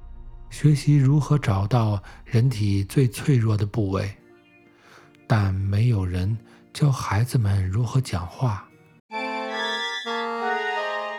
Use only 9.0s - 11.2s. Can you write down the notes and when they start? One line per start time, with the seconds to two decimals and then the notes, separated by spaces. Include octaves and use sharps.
9.12 A3 C4 A5 D7
9.51 G4 A#4 G#6 A6 B6
10.06 A#3 C#4 G#4 A5
10.40 A3 G#4 F#5 A#5
10.77 G4 C5 D#5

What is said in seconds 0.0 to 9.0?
学习如何找到人体最脆弱的部位。但没有人教孩子们如何讲话，